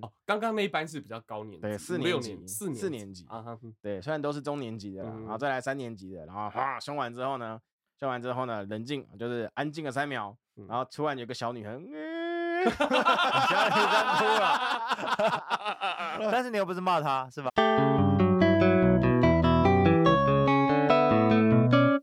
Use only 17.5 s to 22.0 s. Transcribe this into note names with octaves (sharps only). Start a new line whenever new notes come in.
A3 G4
C#3
G2
F#3
G2 E4
F#3
B1
B2
E2 E4
B2 E4
F#2 G4
E3
C#2 C#5
C#3
C#4
D3
B3 E5
A2
A3
B2
C#4 D5